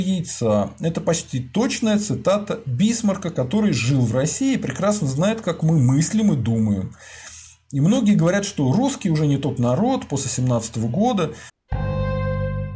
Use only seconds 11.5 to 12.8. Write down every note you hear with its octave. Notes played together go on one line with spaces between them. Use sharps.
G1 G#2 C5